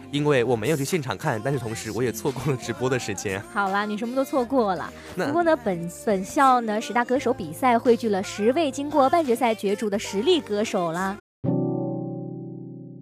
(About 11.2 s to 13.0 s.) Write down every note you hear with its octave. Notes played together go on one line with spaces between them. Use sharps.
C3 E3 F#3 C4 D4